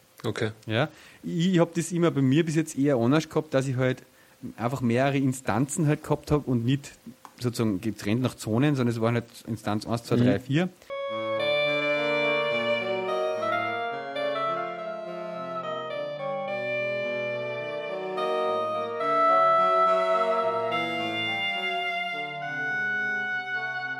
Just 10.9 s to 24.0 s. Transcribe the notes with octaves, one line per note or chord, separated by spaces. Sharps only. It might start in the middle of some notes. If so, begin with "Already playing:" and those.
Already playing: C#5
A2
D3 D5
D3
D5
A#3
A3
A#2
F#3
A#3 D#5
A2
E5
F5
A#3
C#3
D5
A3
E5
F3
F5
G#3 E5
F3
C3
A#3 D#5
D3 D5
G3 C#5
B2 D5
G#3
B2
A3
D#3
F#3
A#3 D#5
A2
A#3
D3 E5
F#3
F#3
F#3
A#3
A#2
E3 F5
A2
G3
F#3
F#3
D3
C3 F#5
G#3
C3
C3
A3
C3